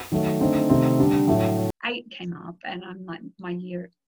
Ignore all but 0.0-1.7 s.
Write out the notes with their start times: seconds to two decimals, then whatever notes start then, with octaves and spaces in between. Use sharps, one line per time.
0.12 D#3 F#3 A3
0.40 D3 A3 C4 D#4
0.69 C3 D#3 A3 C4 D#4
0.98 D3 G3 D4
1.27 A2 F#3 A3